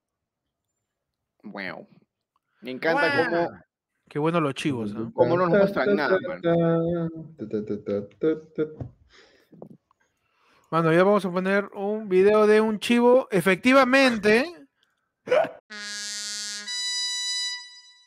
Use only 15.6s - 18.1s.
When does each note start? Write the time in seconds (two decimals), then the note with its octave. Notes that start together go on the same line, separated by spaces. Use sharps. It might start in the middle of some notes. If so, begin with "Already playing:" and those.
15.72 G#3
16.68 B5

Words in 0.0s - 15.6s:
Wow. Me encanta cómo, Qué bueno los chivos, ¿no? cómo no nos muestran nada, man. Ta, ta, ta, ta, ta, ta. Mano, ya vamos a poner un video de un chivo. Efectivamente.